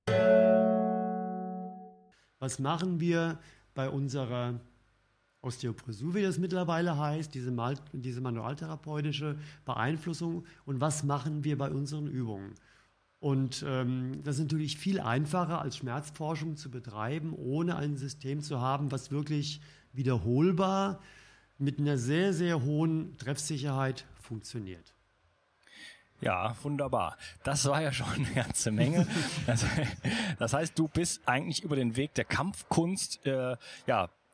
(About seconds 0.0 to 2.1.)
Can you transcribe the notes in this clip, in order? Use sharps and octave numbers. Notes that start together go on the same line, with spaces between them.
F#3 A3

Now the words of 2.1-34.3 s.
Was machen wir bei unserer Osteoporose, wie das mittlerweile heißt, diese, Mal diese manualtherapeutische Beeinflussung und was machen wir bei unseren Übungen. Und ähm, das ist natürlich viel einfacher als Schmerzforschung zu betreiben, ohne ein System zu haben, was wirklich wiederholbar mit einer sehr, sehr hohen Treffsicherheit funktioniert. Ja, wunderbar. Das war ja schon eine ganze Menge. das, das heißt, du bist eigentlich über den Weg der Kampfkunst äh, ja